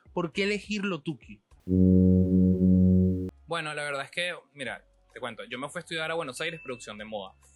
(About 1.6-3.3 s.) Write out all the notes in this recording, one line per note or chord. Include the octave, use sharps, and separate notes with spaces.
F#2
F#2
F#2